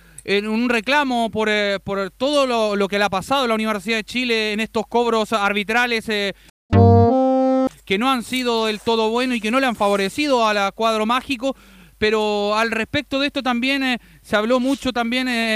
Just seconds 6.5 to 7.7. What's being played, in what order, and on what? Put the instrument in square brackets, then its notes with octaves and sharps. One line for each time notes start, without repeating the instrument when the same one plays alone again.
[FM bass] G2 [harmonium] A#3
[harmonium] C4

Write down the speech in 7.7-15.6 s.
que no han sido del todo buenos y que no le han favorecido a la cuadro mágico. Pero al respecto de esto también eh, se habló mucho también